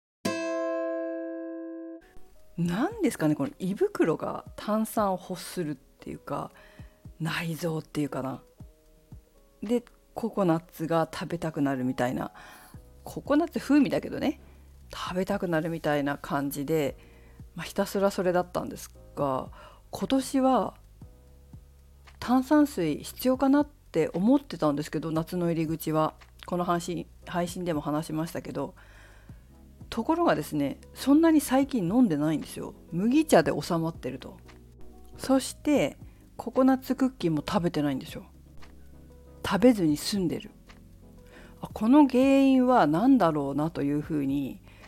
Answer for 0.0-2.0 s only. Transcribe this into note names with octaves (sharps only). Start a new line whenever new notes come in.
E4 C5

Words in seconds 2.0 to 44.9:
何ですかねこの胃袋が炭酸を欲するっていうか内臓っていうかな。でココナッツが食べたくなるみたいなココナッツ風味だけどね食べたくなるみたいな感じで、まあ、ひたすらそれだったんですが今年は炭酸水必要かなってって思ってたんですけど夏の入り口は。この配信配信でも話しましたけどところがですねそんなに最近飲んでないんですよ。麦茶で収まってると。そしてココナッツクッキーも食べてないんですよ。食べずに済んでる。この原因は何だろうなというふうに